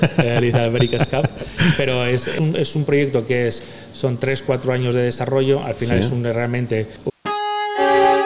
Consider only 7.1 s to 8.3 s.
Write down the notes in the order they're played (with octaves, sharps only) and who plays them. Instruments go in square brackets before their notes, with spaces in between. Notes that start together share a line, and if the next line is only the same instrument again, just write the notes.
[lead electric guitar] G#4
[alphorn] C#4 [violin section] G4